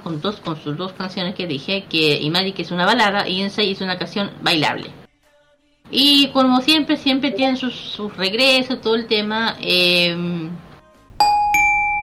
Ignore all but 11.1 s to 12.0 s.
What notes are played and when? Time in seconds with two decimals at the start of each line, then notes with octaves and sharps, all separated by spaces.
11.20 G#5
11.54 D7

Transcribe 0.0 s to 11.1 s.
con dos con sus dos canciones que dije, que que es una balada y Inside es una canción bailable. Y como siempre, siempre tienen sus, sus regresos, todo el tema. eh,